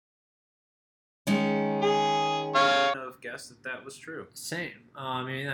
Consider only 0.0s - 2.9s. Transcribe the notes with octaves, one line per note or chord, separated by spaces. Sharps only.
D#3 G#3 C#4
G#4
C#5 F5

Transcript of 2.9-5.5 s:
have guessed that that was true. Same. Uh, I mean, I